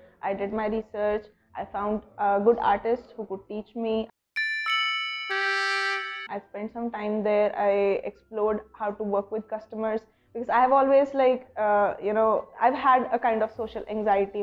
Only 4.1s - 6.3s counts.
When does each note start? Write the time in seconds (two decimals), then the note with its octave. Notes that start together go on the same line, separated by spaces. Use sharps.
4.36 A6 D7
4.66 E6 C#7 F#7
5.31 G4 G#6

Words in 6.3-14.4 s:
I spent some time there. I explored how to work with customers because I have always like uh, you know I've had a kind of social anxiety